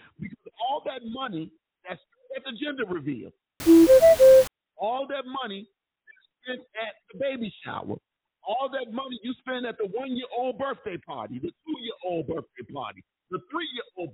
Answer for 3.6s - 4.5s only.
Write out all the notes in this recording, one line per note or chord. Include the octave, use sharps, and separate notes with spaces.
E4
C5
E5
C5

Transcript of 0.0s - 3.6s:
Because all that money that's at the gender reveal,